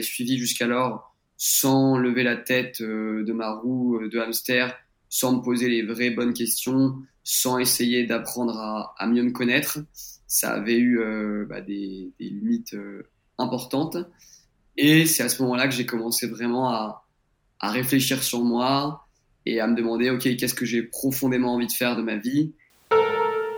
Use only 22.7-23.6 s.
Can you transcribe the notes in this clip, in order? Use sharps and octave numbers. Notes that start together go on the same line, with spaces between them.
A4 A#4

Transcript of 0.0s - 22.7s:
suivie jusqu'alors, sans lever la tête euh, de ma roue de hamster, sans me poser les vraies bonnes questions, sans essayer d'apprendre à, mieux me connaître. Ça avait eu euh, bah, des, limites euh, importantes. Et c'est à ce moment-là que j'ai commencé vraiment à, réfléchir sur moi et à me demander, OK, qu'est-ce que j'ai profondément envie de faire de ma vie?